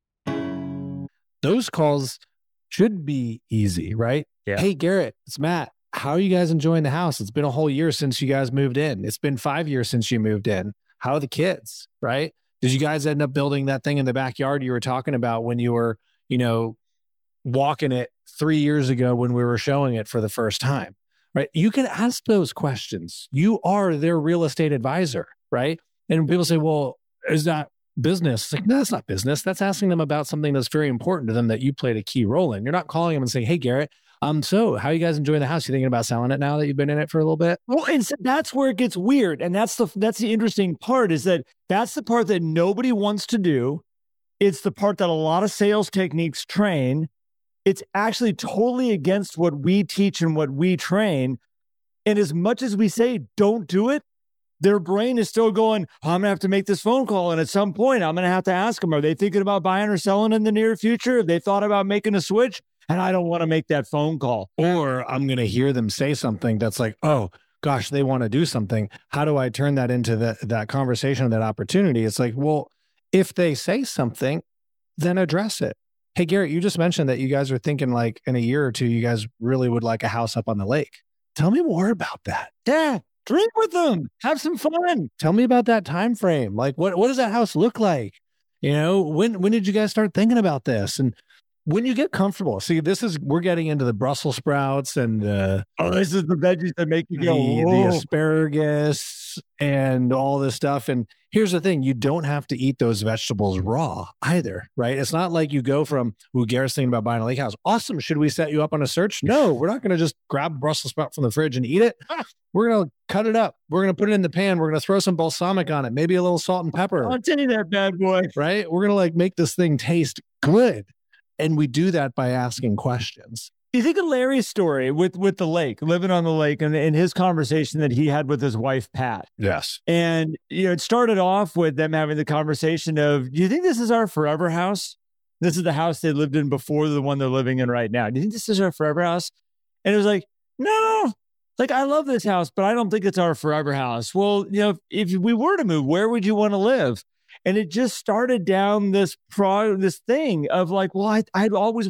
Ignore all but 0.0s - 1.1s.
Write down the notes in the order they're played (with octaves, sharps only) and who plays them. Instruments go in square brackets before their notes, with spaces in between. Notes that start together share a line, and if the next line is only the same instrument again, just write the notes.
[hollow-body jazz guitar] F#2 C#3 E4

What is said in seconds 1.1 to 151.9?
those calls should be easy, right? Yeah. Hey, Garrett, it's Matt. How are you guys enjoying the house? It's been a whole year since you guys moved in. It's been five years since you moved in. How are the kids, right? Did you guys end up building that thing in the backyard you were talking about when you were, you know, walking it three years ago when we were showing it for the first time, right? You can ask those questions. You are their real estate advisor, right? And people say, well, is that business? It's like, no, that's not business. That's asking them about something that's very important to them that you played a key role in. You're not calling them and saying, hey, Garrett, um, so how you guys enjoying the house? You thinking about selling it now that you've been in it for a little bit? Well, and so that's where it gets weird. And that's the that's the interesting part is that that's the part that nobody wants to do. It's the part that a lot of sales techniques train. It's actually totally against what we teach and what we train. And as much as we say don't do it, their brain is still going, oh, I'm going to have to make this phone call. And at some point, I'm going to have to ask them, are they thinking about buying or selling in the near future? Have they thought about making a switch? And I don't want to make that phone call. Or I'm going to hear them say something that's like, oh, gosh, they want to do something. How do I turn that into that, that conversation, that opportunity? It's like, well, if they say something, then address it. Hey, Garrett, you just mentioned that you guys are thinking like in a year or two, you guys really would like a house up on the lake. Tell me more about that. Yeah. Drink with them. Have some fun. Tell me about that time frame. Like what what does that house look like? You know, when when did you guys start thinking about this? And when you get comfortable, see, this is we're getting into the Brussels sprouts and uh, oh, this is the veggies that make you go the, the asparagus and all this stuff. And here's the thing: you don't have to eat those vegetables raw either, right? It's not like you go from "Ooh, Garrett's thinking about buying a lake house. Awesome! Should we set you up on a search? No, we're not going to just grab Brussels sprout from the fridge and eat it. We're going to cut it up. We're going to put it in the pan. We're going to throw some balsamic on it, maybe a little salt and pepper. I'll tell you that bad boy, right? We're going to like make this thing taste good. And we do that by asking questions. You think of Larry's story with with the lake, living on the lake, and, and his conversation that he had with his wife Pat. Yes, and you know it started off with them having the conversation of, "Do you think this is our forever house? This is the house they lived in before the one they're living in right now. Do you think this is our forever house?" And it was like, "No, like I love this house, but I don't think it's our forever house." Well, you know, if, if we were to move, where would you want to live? And it just started down this pro this thing of like, well, I, I'd always